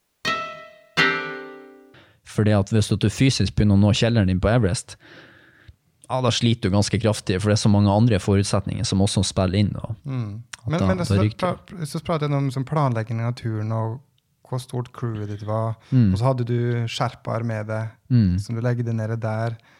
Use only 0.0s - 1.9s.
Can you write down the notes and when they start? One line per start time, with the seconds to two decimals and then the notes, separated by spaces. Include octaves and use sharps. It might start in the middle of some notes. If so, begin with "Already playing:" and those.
0.25 D#5 E5
0.97 C4 D4 G4 A4 A#4